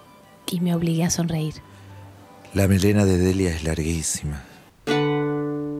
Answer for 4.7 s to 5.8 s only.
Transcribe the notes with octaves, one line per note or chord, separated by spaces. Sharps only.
D3 D4 B4 F#5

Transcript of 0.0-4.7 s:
y me obligué a sonreír. La melena de Delia es larguísima